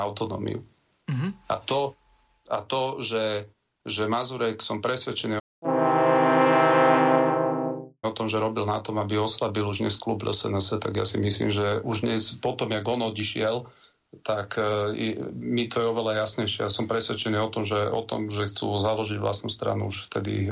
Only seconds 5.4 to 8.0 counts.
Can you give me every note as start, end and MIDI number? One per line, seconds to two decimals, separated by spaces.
5.65 7.84 48
5.65 7.84 51
5.65 7.84 52
5.65 7.84 60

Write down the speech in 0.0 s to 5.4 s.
autonómiu. Mm-hmm. A, to, a to, že že Mazurek som presvedčený